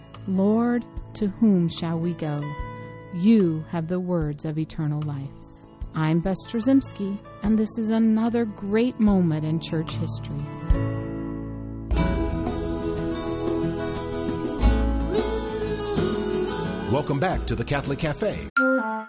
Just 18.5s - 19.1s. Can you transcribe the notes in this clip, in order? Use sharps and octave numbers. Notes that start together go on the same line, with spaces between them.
C4 F6
A3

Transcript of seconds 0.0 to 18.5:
Lord, to whom shall we go? You have the words of eternal life. I'm Bess Drzymski, and this is another great moment in church history. Welcome back to the Catholic Cafe.